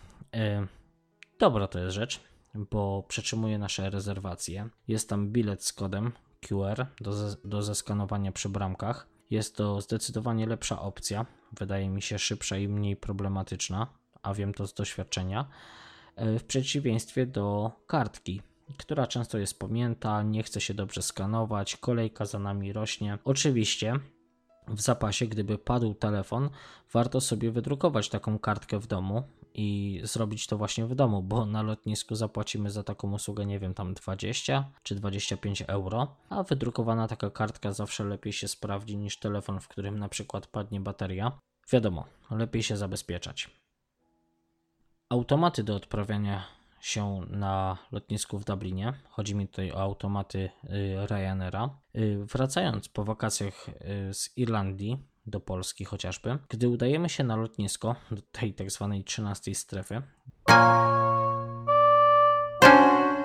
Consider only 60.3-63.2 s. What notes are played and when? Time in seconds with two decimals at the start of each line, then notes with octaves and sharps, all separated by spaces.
60.48 A#2 A#3 C#5 G#5
61.68 D5
62.62 C#4 D4 F#4 C5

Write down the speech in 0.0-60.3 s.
E, dobra to jest rzecz, bo przetrzymuje nasze rezerwacje. Jest tam bilet z kodem QR do, do zeskanowania przy bramkach. Jest to zdecydowanie lepsza opcja. Wydaje mi się szybsza i mniej problematyczna, a wiem to z doświadczenia. E, w przeciwieństwie do kartki, która często jest pamięta, nie chce się dobrze skanować, kolejka za nami rośnie. Oczywiście w zapasie, gdyby padł telefon, warto sobie wydrukować taką kartkę w domu i zrobić to właśnie w domu, bo na lotnisku zapłacimy za taką usługę, nie wiem, tam 20 czy 25 euro, a wydrukowana taka kartka zawsze lepiej się sprawdzi niż telefon, w którym na przykład padnie bateria. Wiadomo, lepiej się zabezpieczać. Automaty do odprawiania się na lotnisku w Dublinie. Chodzi mi tutaj o automaty y, Ryanaira. Y, wracając po wakacjach y, z Irlandii do Polski chociażby, gdy udajemy się na lotnisko do tej tak zwanej 13 strefy,